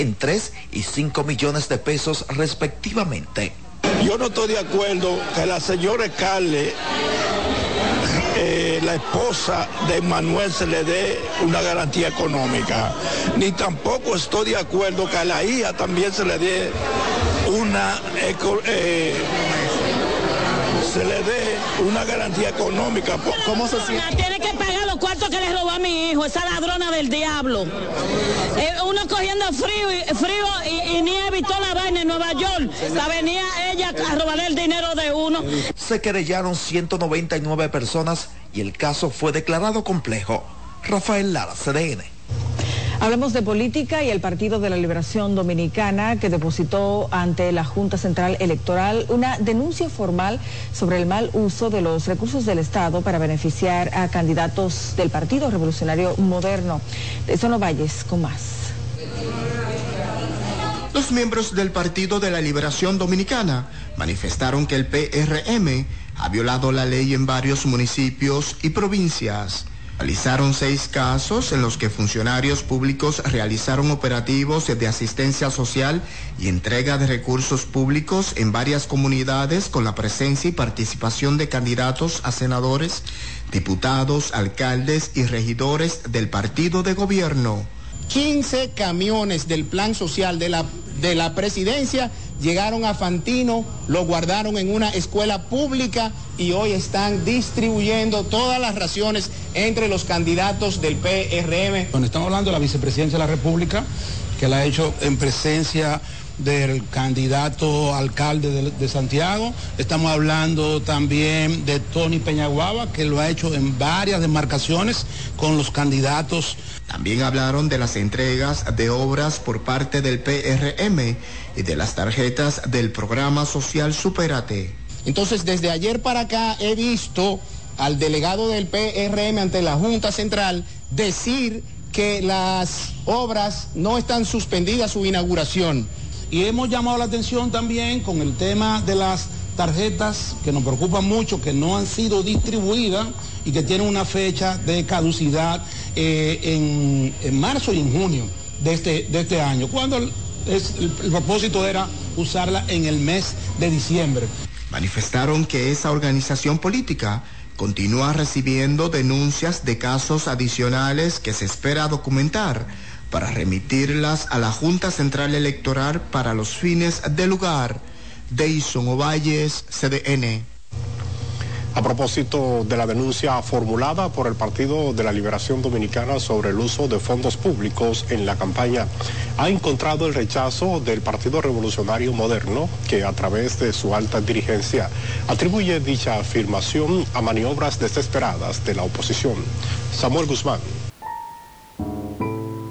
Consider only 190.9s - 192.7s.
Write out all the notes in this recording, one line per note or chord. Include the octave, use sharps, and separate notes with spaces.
A5 A#5
D2 G#2
A2 C3 A4 B5 D7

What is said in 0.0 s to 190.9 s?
en 3 y 5 millones de pesos respectivamente. Yo no estoy de acuerdo que la señora Carle, eh, la esposa de Manuel, se le dé una garantía económica. Ni tampoco estoy de acuerdo que a la hija también se le dé una... Eh, se le dé una garantía económica. ¿Cómo se siente? Tiene que pagar cuartos que le robó a mi hijo, esa ladrona del diablo. Eh, uno cogiendo frío, y, frío y, nieve y toda la vaina en Nueva York. La venía ella a robar el dinero de uno. Se querellaron 199 personas y el caso fue declarado complejo. Rafael Lara, CDN. Hablemos de política y el Partido de la Liberación Dominicana que depositó ante la Junta Central Electoral una denuncia formal sobre el mal uso de los recursos del Estado para beneficiar a candidatos del Partido Revolucionario Moderno. De Valles con más. Los miembros del Partido de la Liberación Dominicana manifestaron que el PRM ha violado la ley en varios municipios y provincias Realizaron seis casos en los que funcionarios públicos realizaron operativos de asistencia social y entrega de recursos públicos en varias comunidades con la presencia y participación de candidatos a senadores, diputados, alcaldes y regidores del partido de gobierno. 15 camiones del plan social de la, de la presidencia llegaron a Fantino, lo guardaron en una escuela pública y hoy están distribuyendo todas las raciones entre los candidatos del PRM. Bueno, estamos hablando de la vicepresidencia de la República, que la ha hecho en presencia del candidato alcalde de, Santiago. Estamos hablando también de Tony Peñaguaba, que lo ha hecho en varias demarcaciones con los candidatos. También hablaron de las entregas de obras por parte del PRM y de las tarjetas del programa social Superate. Entonces, desde ayer para acá he visto al delegado del PRM ante la Junta Central decir que las obras no están suspendidas su inauguración y hemos llamado la atención también con el tema de las tarjetas que nos preocupan mucho, que no han sido distribuidas y que tienen una fecha de caducidad eh, en, marzo y en junio de este, de este año, cuando el, el propósito era usarla en el mes de diciembre. Manifestaron que esa organización política continúa recibiendo denuncias de casos adicionales que se espera documentar para remitirlas a la Junta Central Electoral para los fines del lugar. Deison Ovalles, CDN. A propósito de la denuncia formulada por el Partido de la Liberación Dominicana sobre el uso de fondos públicos en la campaña, ha encontrado el rechazo del Partido Revolucionario Moderno, que a través de su alta dirigencia atribuye dicha afirmación a maniobras desesperadas de la oposición. Samuel Guzmán